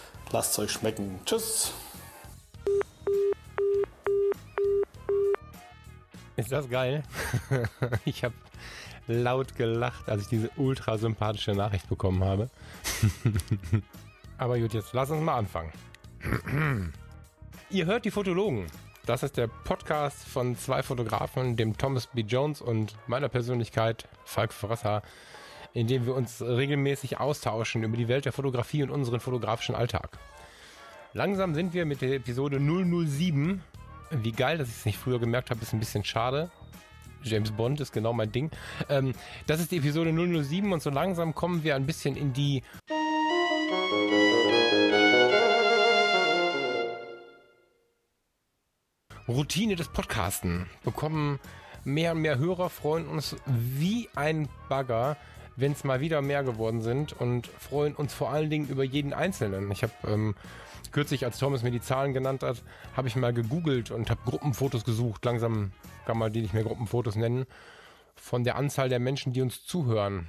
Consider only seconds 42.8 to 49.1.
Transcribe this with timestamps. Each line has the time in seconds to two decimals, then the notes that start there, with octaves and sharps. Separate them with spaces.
42.90 D#4 A#5
43.09 D#4
43.30 F4 B5
43.50 D#4
43.71 F#3 C#6
43.91 G#2
44.10 G#2 B5
44.31 A#2
44.43 G#2
44.51 A#2 G#5
44.71 G#2
44.91 G#2 F#5
45.12 B2
45.32 G#3 F5
45.40 A#3
45.47 G#3
45.55 A#3
45.62 G#3
45.70 A#3
45.77 G#3
45.84 A#3
45.92 G#3
46.13 F#3
46.25 D#3
46.33 F3
46.53 C#3
46.64 B2
46.74 A#2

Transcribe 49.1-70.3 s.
Routine des Podcasten. Bekommen mehr und mehr Hörer, freuen uns wie ein Bagger, wenn es mal wieder mehr geworden sind und freuen uns vor allen Dingen über jeden Einzelnen. Ich habe ähm, kürzlich, als Thomas mir die Zahlen genannt hat, habe ich mal gegoogelt und habe Gruppenfotos gesucht. Langsam kann man die nicht mehr Gruppenfotos nennen von der Anzahl der Menschen, die uns zuhören.